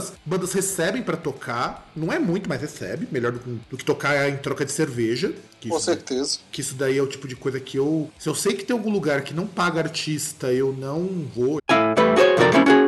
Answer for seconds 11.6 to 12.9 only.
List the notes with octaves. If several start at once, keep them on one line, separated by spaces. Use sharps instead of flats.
A2 E4 F5 G#5
E2 E3 G3 A3 B4
F#4 G#4 A4 C5 C#5
F2 C3 D#3 F#4 A#4 D5
G3 A#3 C4 C#4 D#4 E4
C#4 F#4 G#4